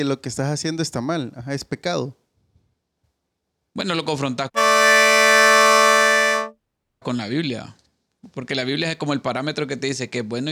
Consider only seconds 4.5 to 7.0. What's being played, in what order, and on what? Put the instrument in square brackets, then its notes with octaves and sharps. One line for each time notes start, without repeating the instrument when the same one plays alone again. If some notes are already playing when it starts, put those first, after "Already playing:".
[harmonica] A3 D5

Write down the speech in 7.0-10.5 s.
con la Biblia. Porque la Biblia es como el parámetro que te dice que es bueno